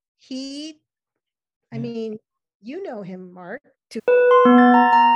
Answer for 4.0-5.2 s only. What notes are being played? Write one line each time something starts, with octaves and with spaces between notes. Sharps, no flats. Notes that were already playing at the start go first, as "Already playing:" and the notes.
B4
C6
B3
A6
A#5
A#5